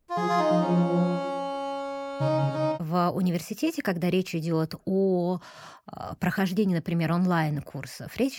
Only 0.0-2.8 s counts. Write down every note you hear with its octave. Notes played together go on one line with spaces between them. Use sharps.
F4
F3 G#4
F4
D#4
F3
C#4
C#3 D#4
C#4
C#3
D#4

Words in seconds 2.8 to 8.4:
в университете, когда речь идет о прохождении, например, онлайн-курсов, речь